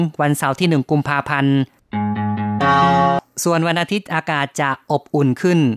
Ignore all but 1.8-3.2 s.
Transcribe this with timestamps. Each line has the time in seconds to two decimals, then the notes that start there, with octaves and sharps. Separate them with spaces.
1.93 G#2
2.16 G#2
2.37 G#2
2.60 F2 C#3
2.82 F3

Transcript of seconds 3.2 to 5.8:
ส่วนวันอาทิตย์อากาศจะอบอุ่นขึ้น